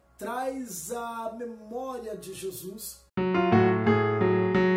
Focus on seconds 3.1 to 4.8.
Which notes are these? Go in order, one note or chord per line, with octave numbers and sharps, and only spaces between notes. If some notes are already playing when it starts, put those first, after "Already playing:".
F#3
F4
A2 F#4
A2 G#4
F#3
F#3